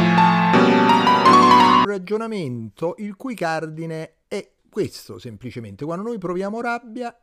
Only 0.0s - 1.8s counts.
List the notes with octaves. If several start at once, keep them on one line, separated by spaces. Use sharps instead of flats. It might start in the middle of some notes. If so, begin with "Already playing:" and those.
Already playing: A2 F3 A3 G#5
A5
B2 G3 A#3 C#4
A#5
B5
A2 F#3 B3 D4 C6
C#6
C6
B5
A#5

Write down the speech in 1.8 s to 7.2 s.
ragionamento il cui cardine è questo semplicemente, quando noi proviamo rabbia